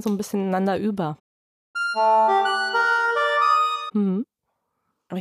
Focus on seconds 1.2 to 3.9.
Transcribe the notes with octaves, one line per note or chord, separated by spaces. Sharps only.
F6
A3
G4
F#6
A#4
D5
D#6